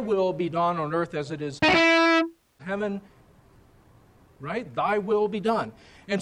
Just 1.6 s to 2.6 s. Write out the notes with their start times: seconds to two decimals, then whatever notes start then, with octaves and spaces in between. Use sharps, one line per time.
1.63 D#4
1.68 F#4
1.74 E4